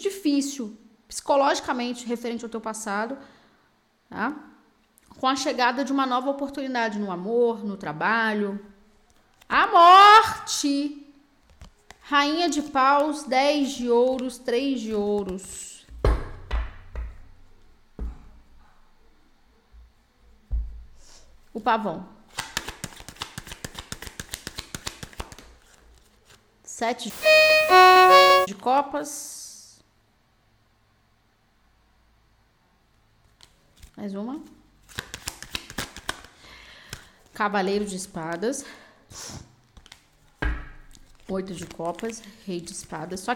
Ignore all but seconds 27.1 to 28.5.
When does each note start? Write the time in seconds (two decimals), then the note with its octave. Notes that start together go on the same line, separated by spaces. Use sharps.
27.23 D#5
27.70 F#4
28.10 C#5